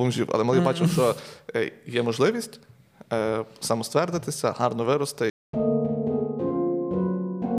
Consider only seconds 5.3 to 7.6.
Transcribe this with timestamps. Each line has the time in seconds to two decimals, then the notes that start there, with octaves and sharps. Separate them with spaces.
5.53 D3 A3 A#3 C4 D#5
5.85 A3
6.07 B3 G#4
6.39 F3 C#4 F4 C5
6.91 F#3 B4
7.42 A#3 C4 C#5 F#5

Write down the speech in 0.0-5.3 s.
бомжів, але малий бачив, що е, є можливість е, самоствердитися, гарно вирости